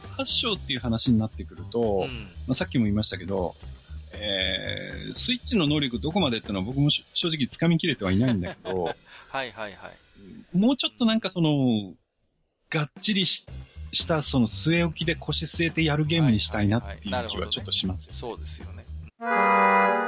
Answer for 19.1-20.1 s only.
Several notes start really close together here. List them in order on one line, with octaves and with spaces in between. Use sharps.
A#3 B4 G#4 G3